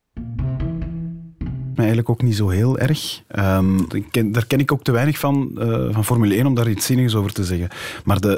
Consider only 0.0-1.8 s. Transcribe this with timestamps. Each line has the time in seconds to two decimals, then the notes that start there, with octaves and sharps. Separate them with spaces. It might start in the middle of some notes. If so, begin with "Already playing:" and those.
0.17 A#2
0.39 C3
0.60 E3
0.81 E3
1.41 D3
1.46 C3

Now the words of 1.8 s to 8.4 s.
mij eigenlijk ook niet zo heel erg. Ken, daar ken ik ook te weinig van, uh, van Formule 1 om daar iets zinnigs over te zeggen. Maar de,